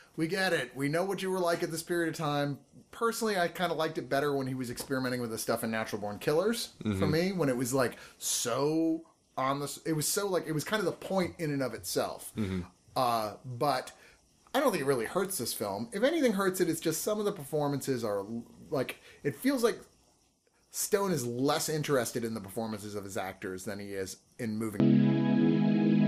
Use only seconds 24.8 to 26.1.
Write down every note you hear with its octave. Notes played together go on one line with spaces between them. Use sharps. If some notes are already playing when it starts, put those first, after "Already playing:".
Already playing: C#3 G#3 B3 E4
G#5
D#3 G#3 B3 E4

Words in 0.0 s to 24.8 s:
we get it. We know what you were like at this period of time. Personally, I kind of liked it better when he was experimenting with the stuff in Natural Born Killers Mm-hmm. for me, when it was like so on the. It was so like, it was kind of the point in and of itself. Mm-hmm. Uh, but I don't think it really hurts this film. If anything hurts it, it's just some of the performances are like it feels like Stone is less interested in the performances of his actors than he is in moving